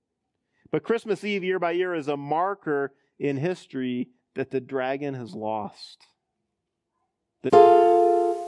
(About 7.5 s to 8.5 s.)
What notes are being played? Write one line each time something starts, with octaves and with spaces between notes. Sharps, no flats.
F4 G#4 A4 F5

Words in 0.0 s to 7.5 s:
But Christmas Eve, year by year, is a marker in history that the dragon has lost. The